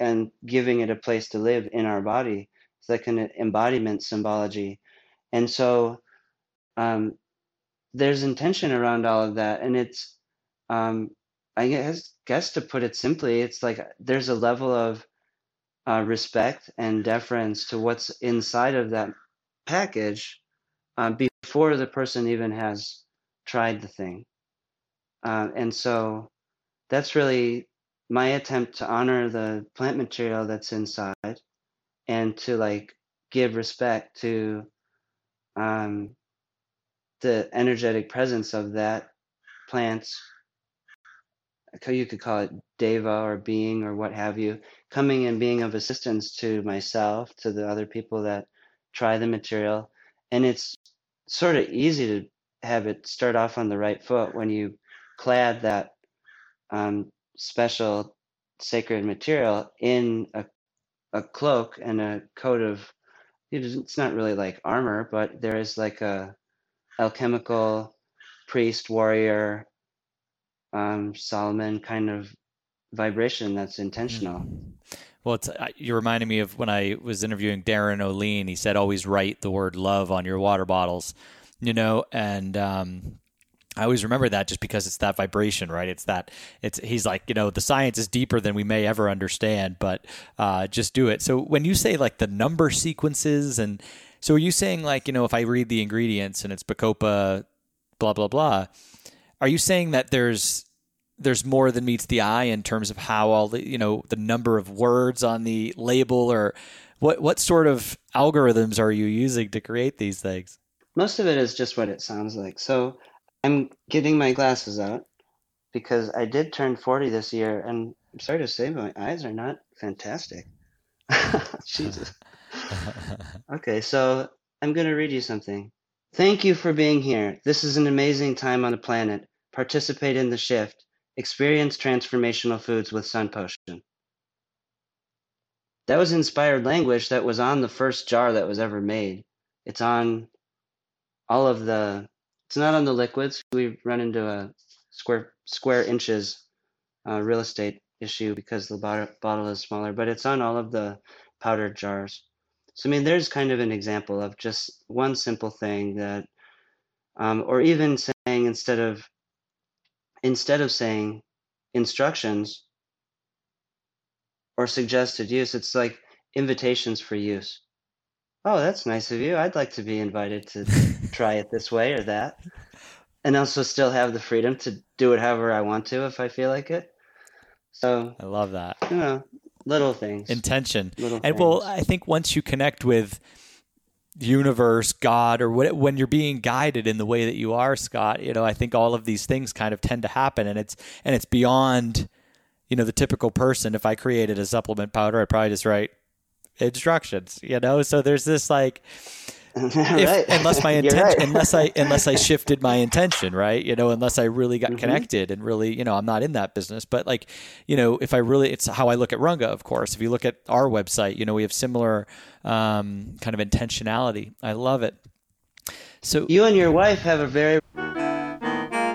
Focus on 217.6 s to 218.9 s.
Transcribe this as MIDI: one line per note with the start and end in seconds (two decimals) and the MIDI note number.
217.75 217.89 39
217.75 217.89 66
217.94 218.31 50
217.94 218.31 59
217.94 218.31 64
218.41 218.62 45
218.41 218.62 51
218.41 218.62 58
218.41 218.62 59
218.71 218.91 56
218.71 218.91 58
218.71 218.91 65